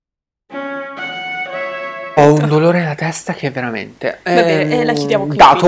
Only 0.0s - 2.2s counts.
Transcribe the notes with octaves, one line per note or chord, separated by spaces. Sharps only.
C#4
F#5
C#5 E5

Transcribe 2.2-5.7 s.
Aiuto. un dolore alla testa che è veramente. Va bene, ehm, eh, la chiudiamo qui, Dato